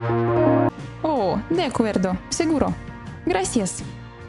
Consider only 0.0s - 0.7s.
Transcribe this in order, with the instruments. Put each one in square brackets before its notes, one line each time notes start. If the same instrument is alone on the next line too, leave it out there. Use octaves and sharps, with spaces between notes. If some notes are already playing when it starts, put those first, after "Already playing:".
Already playing: [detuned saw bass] A#2
[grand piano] F4
F4
D#4
C#4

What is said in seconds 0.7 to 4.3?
Oh, de acuerdo, seguro. Gracias.